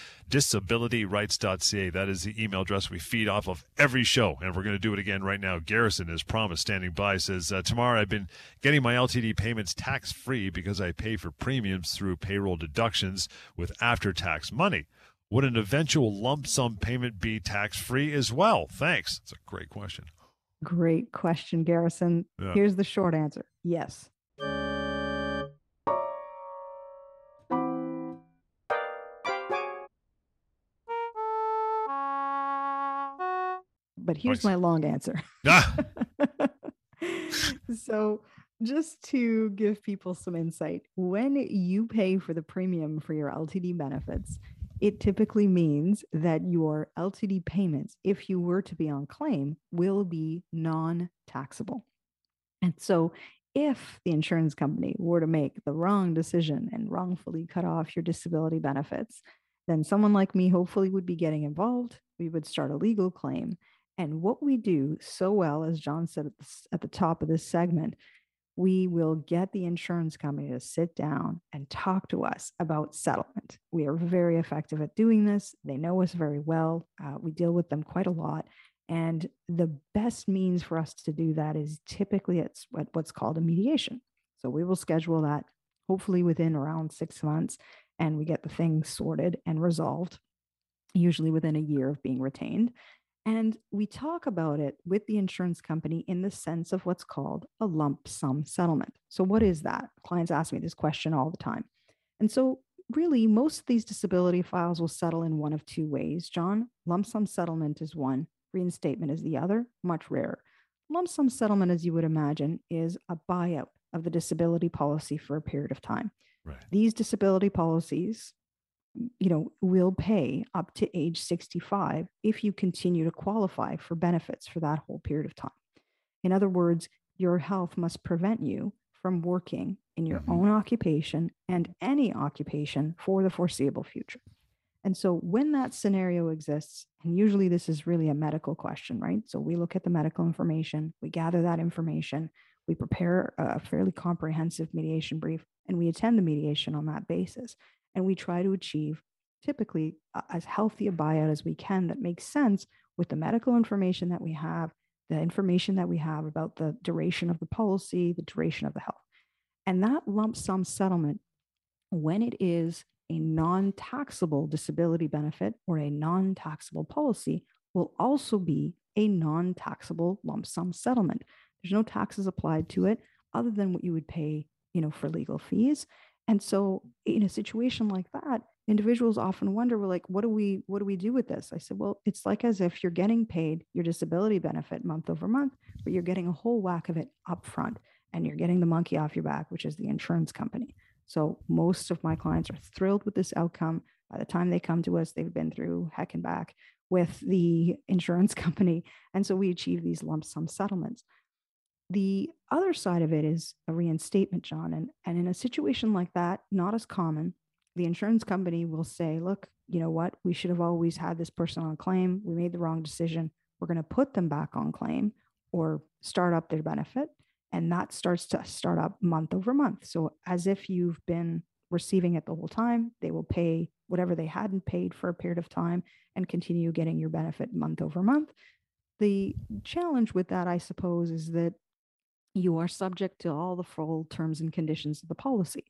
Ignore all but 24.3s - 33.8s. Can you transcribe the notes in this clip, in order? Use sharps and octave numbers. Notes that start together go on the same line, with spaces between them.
D2 G#3 C#4 D5 G6
C#5 D5 E5 A#5 C#6 D6
E3 C4 F#5 B5 D6
A#4 B4 D5 D#5 F5 G5
G4 C5 F5 B5 D6
F#4 G#4 C#5 G#5 D6
A#4
A4
C#4
F#4